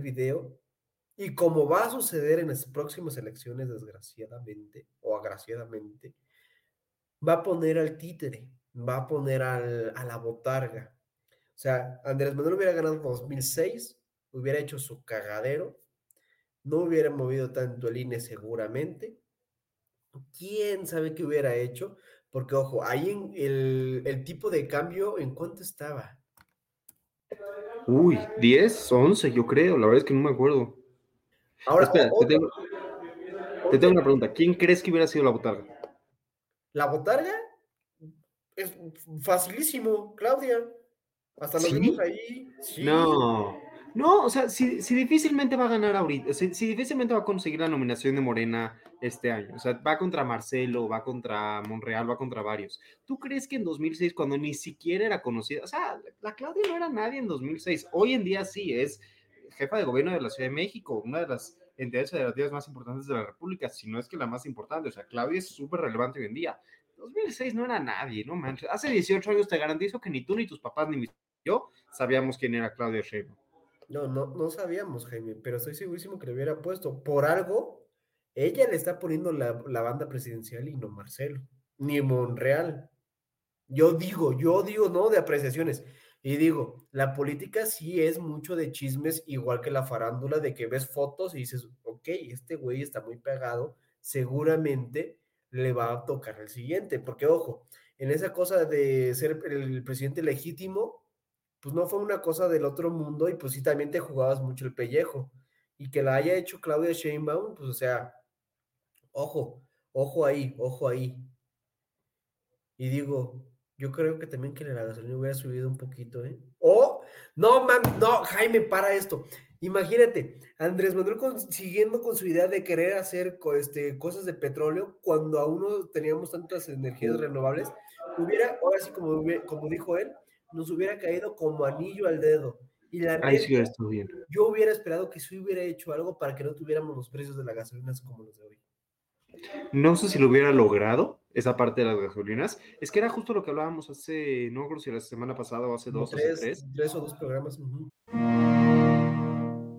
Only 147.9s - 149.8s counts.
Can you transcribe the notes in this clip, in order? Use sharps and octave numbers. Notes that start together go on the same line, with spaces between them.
A#2 D#3 A#3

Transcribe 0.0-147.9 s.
video y como va a suceder en las próximas elecciones, desgraciadamente o agraciadamente, va a poner al títere, va a poner al, a la botarga, o sea, Andrés Manuel hubiera ganado en 2006, hubiera hecho su cagadero, no hubiera movido tanto el INE seguramente. ¿Quién sabe qué hubiera hecho? Porque, ojo, ahí en el, tipo de cambio, ¿en cuánto estaba? Uy, 10, 11, yo creo, la verdad es que no me acuerdo. Ahora, Espera, te, tengo, te tengo una pregunta. ¿Quién crees que hubiera sido la botarga? ¿La botarga? Es facilísimo, Claudia. Hasta lo vimos ahí. No, no, o sea, si, difícilmente va a ganar ahorita, si, difícilmente va a conseguir la nominación de Morena este año, o sea, va contra Marcelo, va contra Monreal, va contra varios. ¿Tú crees que en 2006, cuando ni siquiera era conocida, o sea, la Claudia no era nadie en 2006, hoy en día sí es jefa de gobierno de la Ciudad de México, una de las entidades federativas más importantes de la República, si no es que la más importante, o sea, Claudia es súper relevante hoy en día. 2006 no era nadie, no manches. Hace 18 años te garantizo que ni tú, ni tus papás, ni mis yo sabíamos quién era Claudia Sheinbaum. No, no, no sabíamos, Jaime, pero estoy segurísimo que le hubiera puesto. Por algo, ella le está poniendo la, banda presidencial y no Marcelo, ni Monreal. Yo digo, yo digo, no de apreciaciones. Y digo, la política sí es mucho de chismes, igual que la farándula, de que ves fotos y dices, ok, este güey está muy pegado, seguramente le va a tocar el siguiente. Porque, ojo, en esa cosa de ser el presidente legítimo, pues no fue una cosa del otro mundo y pues sí también te jugabas mucho el pellejo. Y que la haya hecho Claudia Sheinbaum, pues o sea, ojo, ojo ahí, ojo ahí. Y digo, yo creo que también que la gasolina hubiera subido un poquito, ¿eh? O, no, man, no, Jaime, para esto. Imagínate, Andrés Manuel siguiendo con su idea de querer hacer este, cosas de petróleo cuando aún no teníamos tantas energías renovables, hubiera, ahora sí, como, como dijo él, nos hubiera caído como anillo al dedo. Y la bien. Yo hubiera esperado que se hubiera hecho algo para que no tuviéramos los precios de las gasolinas como los de hoy. No sé si lo hubiera logrado, esa parte de las gasolinas. Es que era justo lo que hablábamos hace, no creo si la semana pasada o hace dos o tres. Tres o dos programas.